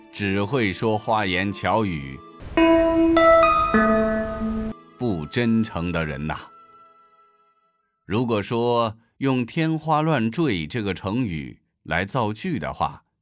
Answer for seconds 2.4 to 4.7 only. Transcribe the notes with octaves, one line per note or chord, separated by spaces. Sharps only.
E4
E5
D#6
A3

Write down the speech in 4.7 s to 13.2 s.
不真诚的人呐。如果说用“天花乱坠”这个成语来造句的话，